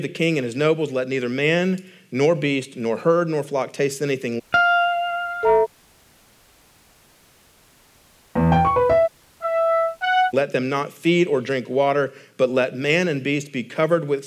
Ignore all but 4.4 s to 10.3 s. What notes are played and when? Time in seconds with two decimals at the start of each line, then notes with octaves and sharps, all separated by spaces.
4.54 F5
5.43 A4 E5 A#5
8.35 E2
8.52 G5
8.65 C#6
8.76 B4
8.90 E5
9.42 E5
10.01 F#5